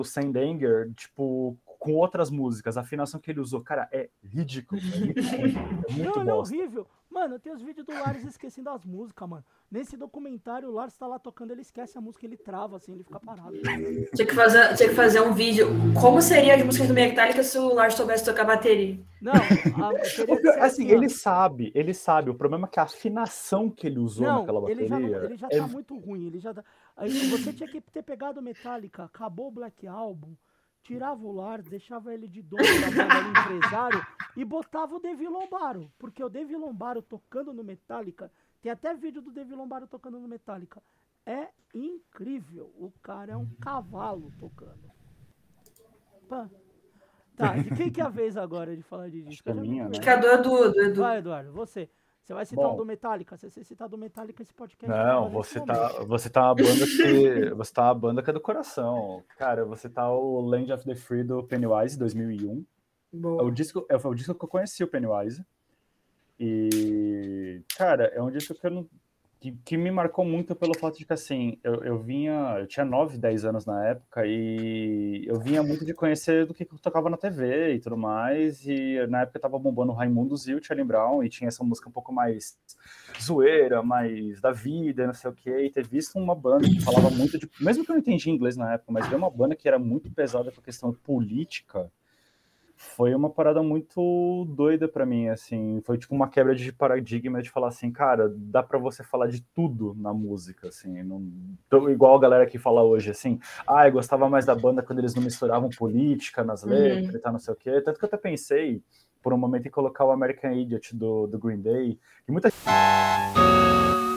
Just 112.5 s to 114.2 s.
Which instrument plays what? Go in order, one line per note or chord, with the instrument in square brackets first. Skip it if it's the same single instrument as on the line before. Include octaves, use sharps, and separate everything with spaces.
[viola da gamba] G2 [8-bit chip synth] E5 F#5 C6 [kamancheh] G#5 A5
[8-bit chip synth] C2 F2 [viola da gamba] A#3 F#4 [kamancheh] C#5 [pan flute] D#6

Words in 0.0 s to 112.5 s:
Sendanger, tipo, com outras músicas. A afinação que ele usou, cara, é ridículo. É muito, é muito não, é horrível. Mano, tem os vídeos do Lars esquecendo as músicas, mano. Nesse documentário, o Lars tá lá tocando, ele esquece a música, ele trava, assim, ele fica parado. Tinha que fazer, tinha que fazer um vídeo. Como seria as músicas do Metallica se o Lars soubesse tocar bateria? Não, a, assim, assim ele sabe, ele sabe. O problema é que a afinação que ele usou não, naquela bateria. Ele já, ele já é... tá muito ruim. Ele já tá... Aí, você tinha que ter pegado o Metallica, acabou o Black Album tirava o Lars, deixava ele de dono da banda empresário e botava o Devi Lombaro. Porque o Devi Lombaro tocando no Metallica Tem até vídeo do David Lombardo tocando no Metallica. É incrível. O cara é um cavalo tocando. Pã. Tá, de quem que é a vez agora de falar de disco? Acho que é minha, né? Indicador é do, do Edu. Vai, Eduardo, você. Você vai citar Bom. um do Metallica? Se você citar do Metallica, esse podcast. Não, você tá, você tá uma banda que você tá uma banda que é do coração. Cara, você tá o Land of the Free do Pennywise 2001. É o Boa. disco, é o disco que eu conheci o Pennywise. E cara, é um disco que eu não que, que me marcou muito pelo fato de que assim, eu, eu vinha, eu tinha 9, 10 anos na época e eu vinha muito de conhecer do que eu tocava na TV e tudo mais, e na época tava bombando Raimundos e o Charlie Brown, e tinha essa música um pouco mais zoeira, mais da vida, não sei o que, e ter visto uma banda que falava muito de, mesmo que eu não entendia inglês na época, mas ver uma banda que era muito pesada com a questão política, foi uma parada muito doida pra mim, assim, foi tipo uma quebra de paradigma de falar assim, cara, dá pra você falar de tudo na música, assim, não, igual a galera que fala hoje, assim, ah, eu gostava mais da banda quando eles não misturavam política nas letras e tal, não sei o quê, tanto que eu até pensei por um momento em colocar o American Idiot do, do Green Day, e muita